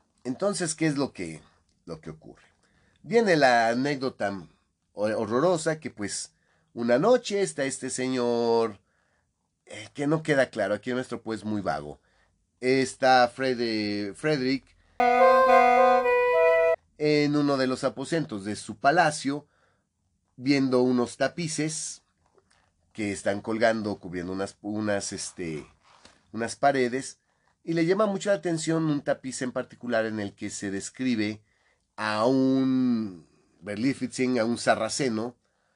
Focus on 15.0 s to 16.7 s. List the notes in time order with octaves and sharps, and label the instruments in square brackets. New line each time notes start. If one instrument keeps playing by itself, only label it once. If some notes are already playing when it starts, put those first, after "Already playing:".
Already playing: [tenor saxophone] B3 [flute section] F5
[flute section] C5
[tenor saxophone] B3 [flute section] F5
[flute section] C5
B4
E5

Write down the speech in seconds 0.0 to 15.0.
entonces, ¿qué es lo que, lo que ocurre? Viene la anécdota hor- horrorosa que pues una noche está este señor eh, que no queda claro, aquí nuestro pues muy vago. Está Fred, Frederick